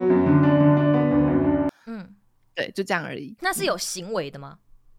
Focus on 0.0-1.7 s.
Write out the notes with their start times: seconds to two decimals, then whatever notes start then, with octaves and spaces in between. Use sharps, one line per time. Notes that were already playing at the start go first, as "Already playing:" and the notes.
Already playing: F#3 B3
0.10 F#2
0.26 D3
0.43 D4
0.60 D3
0.77 D4
0.94 B3
1.11 D2
1.28 F#2
1.44 D4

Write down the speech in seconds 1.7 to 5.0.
嗯，对，就这样而已。那是有行为的吗？